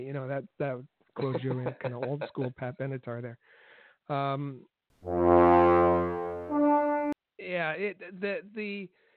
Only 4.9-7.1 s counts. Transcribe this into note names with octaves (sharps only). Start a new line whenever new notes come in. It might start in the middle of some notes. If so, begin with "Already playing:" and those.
F2
D4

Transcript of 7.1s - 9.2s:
yeah, it the the